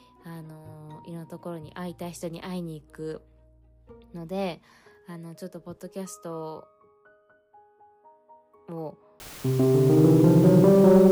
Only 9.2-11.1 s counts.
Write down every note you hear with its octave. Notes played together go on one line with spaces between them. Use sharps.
C3
C3
D3
D#3
E3
F3
F#3
G3
F#3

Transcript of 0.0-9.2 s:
あの、いろんなところに会いたい人に会いに行くので、あの、ちょっとポッドキャストを